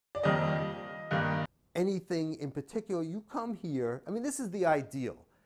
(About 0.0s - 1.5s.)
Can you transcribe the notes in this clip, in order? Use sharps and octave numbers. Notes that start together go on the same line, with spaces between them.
D5
F2 D#3 G3 A#3 D#5
G2 D#3 A#3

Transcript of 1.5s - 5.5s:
anything in particular. You come here. I mean, this is the ideal,